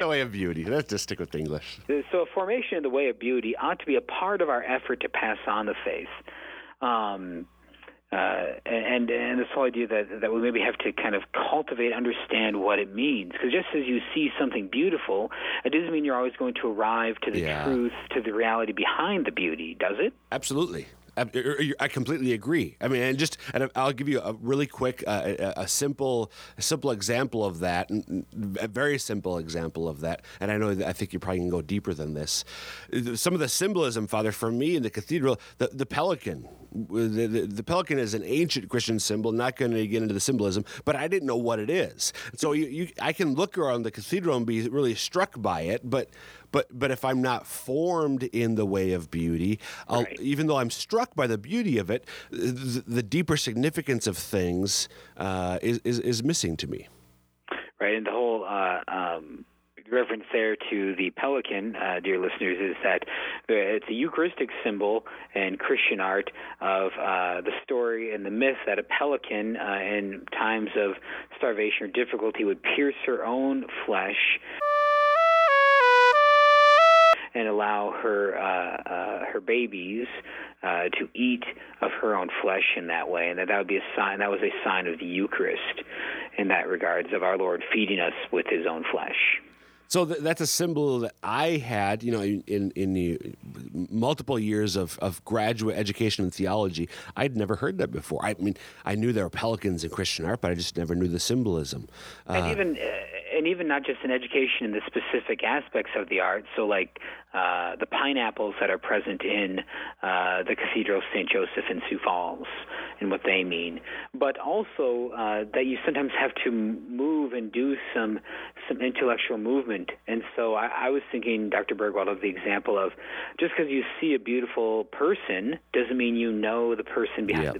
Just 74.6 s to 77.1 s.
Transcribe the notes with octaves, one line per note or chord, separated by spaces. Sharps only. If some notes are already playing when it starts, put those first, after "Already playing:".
Already playing: D5
E5
C#5
B4
D5
E5